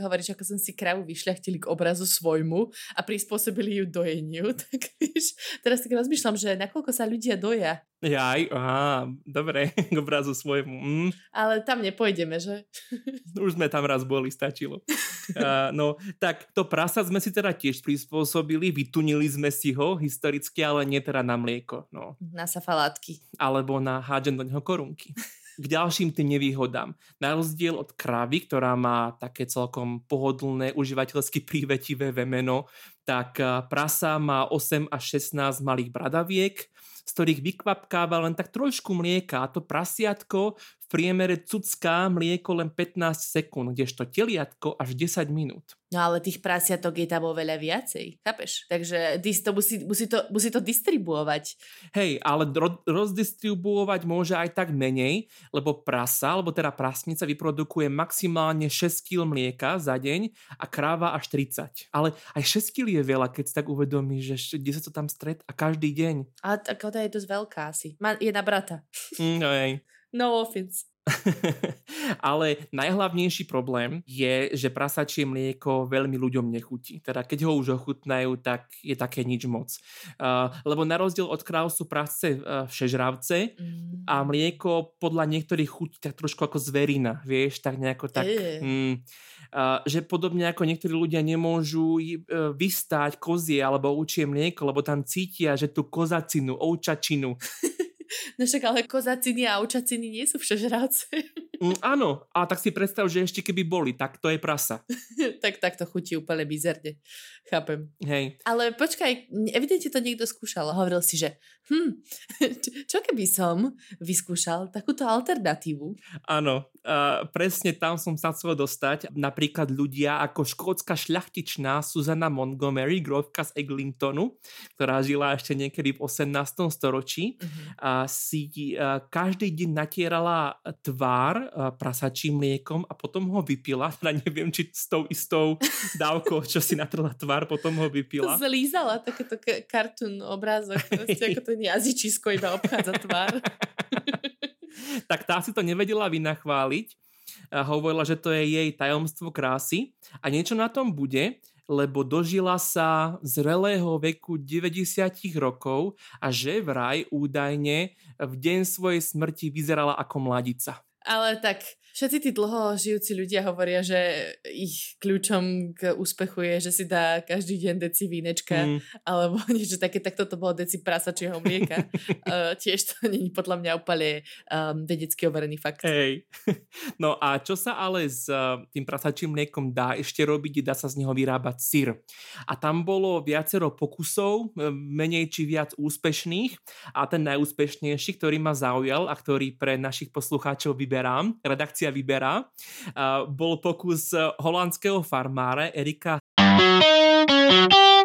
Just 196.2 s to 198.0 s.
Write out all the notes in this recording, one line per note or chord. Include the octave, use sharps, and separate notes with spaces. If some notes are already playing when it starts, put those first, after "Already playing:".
G2
F#3
D#4
C#4
F#3
G4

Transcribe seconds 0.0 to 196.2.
ako hovoríš, ako som si kravu vyšľachtili k obrazu svojmu a prispôsobili ju dojeniu, tak vieš, teraz tak rozmýšľam, že nakoľko sa ľudia doja. Jaj, aha, dobre, k obrazu svojmu. Mm. Ale tam nepôjdeme, že? Už sme tam raz boli, stačilo. uh, no, tak to prasa sme si teda tiež prispôsobili, vytunili sme si ho historicky, ale nie teda na mlieko. No. Na safalátky. Alebo na hádžem do neho korunky. K ďalším tým nevýhodám. Na rozdiel od kravy, ktorá má také celkom pohodlné, užívateľsky prívetivé vemeno, tak prasa má 8 až 16 malých bradaviek, z ktorých vykvapkáva len tak trošku mlieka a to prasiatko v priemere cucká mlieko len 15 sekúnd, kdežto teliatko až 10 minút. No ale tých prasiatok je tam oveľa viacej, chápeš? Takže to musí, musí, to, musí to distribuovať. Hej, ale ro- rozdistribuovať môže aj tak menej, lebo prasa, alebo teda prasnica vyprodukuje maximálne 6 kg mlieka za deň a kráva až 30. Ale aj 6 kg je veľa, keď si tak uvedomí, že kde sa to tam stret a každý deň. A tá je dosť veľká asi. Má, je na brata. Mm, no hej. No offense. Ale najhlavnejší problém je, že prasačie mlieko veľmi ľuďom nechutí. Teda keď ho už ochutnajú, tak je také nič moc. Uh, lebo na rozdiel od kráv sú prasce uh, všežravce mm. a mlieko podľa niektorých chutí tak trošku ako zverina, vieš, tak nejako tak... Mm, uh, že podobne ako niektorí ľudia nemôžu uh, vystať kozie alebo učie mlieko, lebo tam cítia, že tú kozacinu, oučačinu No však ale kozaciny a aučaciny nie sú všežravce. Mm, áno, a tak si predstav, že ešte keby boli, tak to je prasa. tak, tak to chutí úplne bizerne. Chápem. Hej. Ale počkaj, evidentne to niekto skúšal a hovoril si, že hm, čo keby som vyskúšal takúto alternatívu? Áno, uh, presne tam som sa chcel dostať. Napríklad ľudia ako škótska šľachtičná Susanna Montgomery, grovka z Eglintonu, ktorá žila ešte niekedy v 18. storočí, uh-huh. uh, si uh, každý deň natierala tvár prasačím mliekom a potom ho vypila. Teda neviem, či s tou istou dávkou, čo si natrla tvár, potom ho vypila. Zlízala takéto cartoon obrázok, ako ten jazyčisko iba obchádza tvár. tak tá si to nevedela vynachváliť. Hovorila, že to je jej tajomstvo krásy a niečo na tom bude, lebo dožila sa zrelého veku 90 rokov a že vraj údajne v deň svojej smrti vyzerala ako mladica. Ale tak všetci tí dlho žijúci ľudia hovoria, že ich kľúčom k úspechu je, že si dá každý deň deci vínečka mm. alebo niečo také, tak toto bolo deci prasačieho mlieka. uh, tiež to není podľa mňa úplne um, vedecky overený fakt. Hej. No a čo sa ale s uh, tým prasačím mliekom dá ešte robiť, dá sa z neho vyrábať syr. A tam bolo viacero pokusov, menej či viac úspešných a ten najúspešnejší, ktorý ma zaujal a ktorý pre našich poslucháčov vyberá vyberám, redakcia vyberá, bol pokus holandského farmára Erika